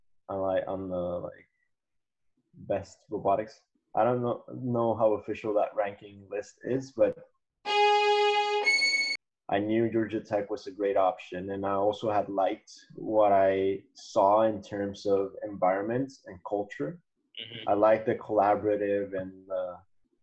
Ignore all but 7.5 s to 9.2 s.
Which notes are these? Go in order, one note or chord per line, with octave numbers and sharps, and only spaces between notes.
G#4
C#7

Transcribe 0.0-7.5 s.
on like on the like best robotics. I don't know know how official that ranking list is, but